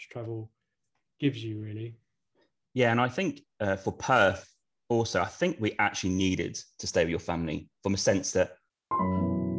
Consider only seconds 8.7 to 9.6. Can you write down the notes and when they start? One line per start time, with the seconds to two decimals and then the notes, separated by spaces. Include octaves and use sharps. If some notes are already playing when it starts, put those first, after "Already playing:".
8.91 C6
8.99 F#2 B5
9.17 E3 B3
9.33 F#2